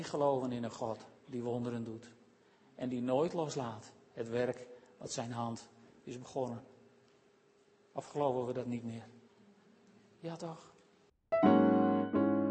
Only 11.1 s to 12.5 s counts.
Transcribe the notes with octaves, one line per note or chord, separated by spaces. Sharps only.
E5
G#2 F#3 A#3 C#4 F#5
G#2 E3 G#3 C#4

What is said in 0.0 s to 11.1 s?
geloven in een God die wonderen doet. En die nooit loslaat het werk wat zijn hand is begonnen. Of geloven we dat niet meer? Ja toch?